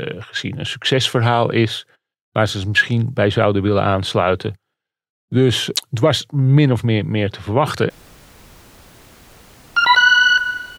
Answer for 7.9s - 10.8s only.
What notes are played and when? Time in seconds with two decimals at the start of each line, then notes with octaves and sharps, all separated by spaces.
9.76 F6
9.86 B5
9.96 F#6